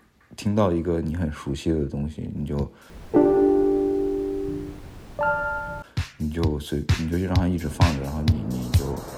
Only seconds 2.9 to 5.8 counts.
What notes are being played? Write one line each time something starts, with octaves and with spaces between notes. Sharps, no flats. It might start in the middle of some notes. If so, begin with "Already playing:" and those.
D4 F4 G4 A4
D5 A5 F6